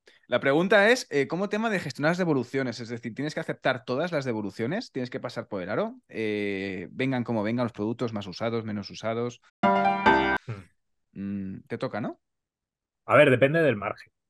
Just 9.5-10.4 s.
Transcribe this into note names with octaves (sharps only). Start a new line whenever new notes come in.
G3 F5
F5
G5
C2 A5